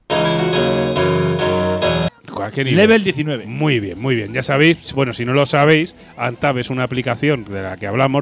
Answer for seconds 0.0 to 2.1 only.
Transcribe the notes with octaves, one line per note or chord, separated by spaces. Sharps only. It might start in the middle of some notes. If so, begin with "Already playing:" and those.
C#2 C#3 E3 D#4
E4
F#4
D#2 C#3 F#3 G#4
F#2 C#3 E3
F#2 D#3 F#3
E2 B2 F#3 G#4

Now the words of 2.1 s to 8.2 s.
level 19. Muy bien, muy bien. Ya sabéis, bueno, si no lo sabéis, Antab es una aplicación de la que hablamos